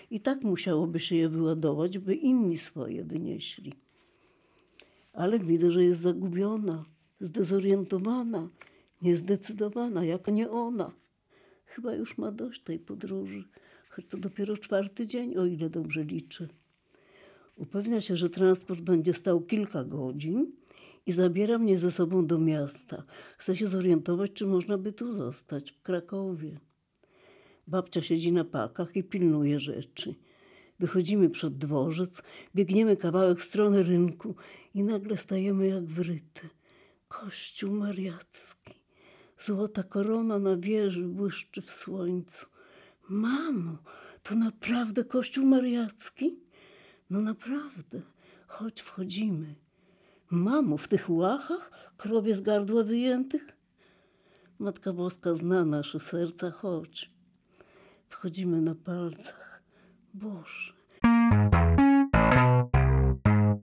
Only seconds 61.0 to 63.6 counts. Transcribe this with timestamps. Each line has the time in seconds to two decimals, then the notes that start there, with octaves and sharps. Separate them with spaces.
61.04 A#3
61.31 G#2
61.52 E2
61.78 C#4
62.13 A1
62.35 B2
62.73 C2
63.25 G#2